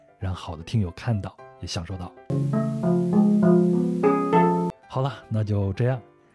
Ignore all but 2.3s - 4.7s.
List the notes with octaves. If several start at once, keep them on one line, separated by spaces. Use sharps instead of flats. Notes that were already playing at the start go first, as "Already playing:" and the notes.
Already playing: C#3 E3
A3
F3
G#3
F3
B3
C#4 G#4
F3 A4